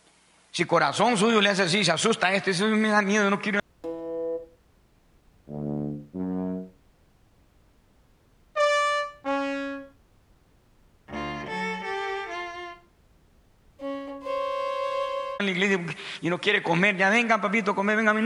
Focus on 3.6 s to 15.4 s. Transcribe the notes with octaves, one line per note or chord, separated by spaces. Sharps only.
E3
D2
F#2
D5
C#4
D2 F4
F#3 A4
G4 A4
F4
C#4
C5 C#5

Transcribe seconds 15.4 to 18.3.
a la iglesia y no quiere comer, ya vengan papito, comer, vengan a mí.